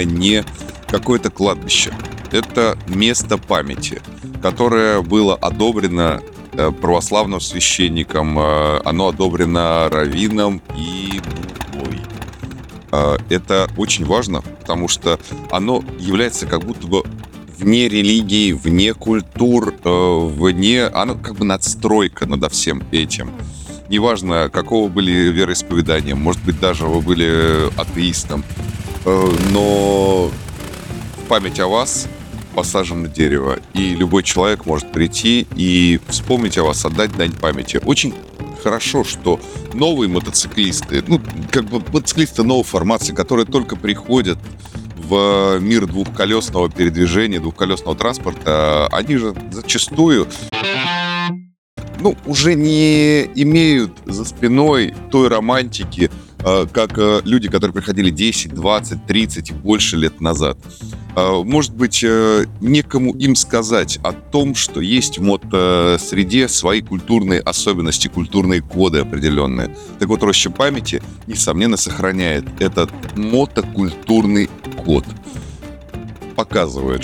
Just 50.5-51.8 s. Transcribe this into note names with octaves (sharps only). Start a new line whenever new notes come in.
A2
G3
C3
F3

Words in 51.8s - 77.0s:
ну, уже не имеют за спиной той романтики, э, как э, люди, которые приходили 10, 20, 30 и больше лет назад. Э, может быть, некому им сказать о том, что есть в мотосреде свои культурные особенности, культурные коды определенные. Так вот, Роща памяти, несомненно, сохраняет этот мотокультурный код показывает,